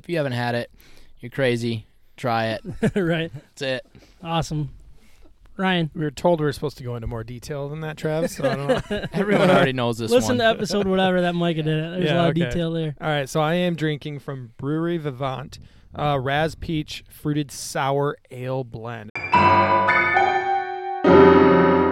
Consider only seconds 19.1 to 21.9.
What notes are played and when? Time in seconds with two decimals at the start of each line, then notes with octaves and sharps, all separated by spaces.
19.15 D7
19.32 G1 B5 E7
19.88 D#6 F#6 A6 C7 C#7
20.14 F#4 G5
21.04 F2 C#3 F#3 G3 D#4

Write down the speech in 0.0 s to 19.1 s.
If you haven't had it, you're crazy. Try it. right. That's it. Awesome. Ryan, We were told we were supposed to go into more detail than that, Trav. So I don't know. Everyone already knows this listen one. to episode whatever that Micah did. It. There's a lot okay. of detail there. All right, so I am drinking from Brewery Vivant, uh, Raz Peach Fruited Sour Ale Blend.